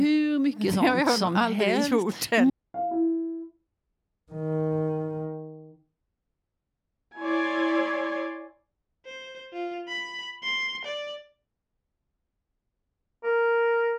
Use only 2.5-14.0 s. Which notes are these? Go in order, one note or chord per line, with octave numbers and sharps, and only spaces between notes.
F5
E4
D#3
E4 C#5 D5 G#5 C6
C5
F4
B5
C6
D5
A#4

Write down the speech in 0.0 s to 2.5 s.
hur mycket sånt har jag som aldrig helst. gjort heller.